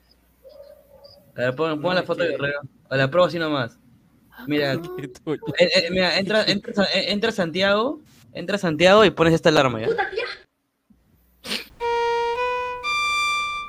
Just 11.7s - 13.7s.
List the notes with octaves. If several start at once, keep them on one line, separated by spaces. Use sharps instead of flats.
A#4
B4
D6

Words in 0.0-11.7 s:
A ver, ponga la foto de Guerrero. A la prueba así nomás. Mira, eh, eh, mira entra, entra, eh, entra Santiago, entra Santiago y pones esta alarma, ¿ya?